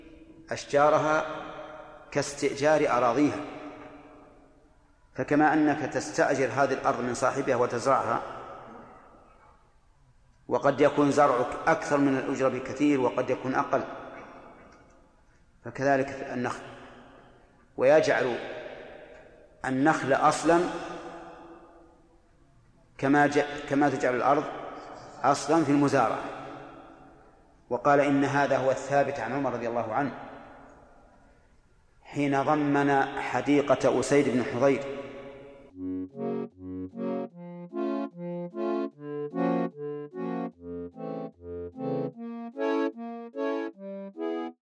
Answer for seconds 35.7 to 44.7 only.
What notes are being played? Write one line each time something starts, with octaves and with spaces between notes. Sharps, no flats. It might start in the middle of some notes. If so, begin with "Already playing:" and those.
F#2
C#3 F#3 A#3
F#2
C#3 F#3 A#3
F3
A3 C#4 F4
F3
A3 C#4 F4
D3
F3 A#3 C#4 F#4
D3
F3 A#3 C#4 F#4
F2
C#3 E3 A3 C4
F2
C#3 E3 A3 C4
A#3
C#4 E4 A4 C#5
A#3
C#4 E4 A4 C#5
G3
B3 E4 G#4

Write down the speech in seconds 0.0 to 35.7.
أشجارها كاستئجار أراضيها. فكما أنك تستأجر هذه الأرض من صاحبها وتزرعها وقد يكون زرعك أكثر من الأجرة بكثير وقد يكون أقل. فكذلك النخل. ويجعل النخل أصلا كما كما تجعل الأرض أصلا في المزارعة. وقال إن هذا هو الثابت عن عمر رضي الله عنه. حين ضمن حديقة أسيد بن حضير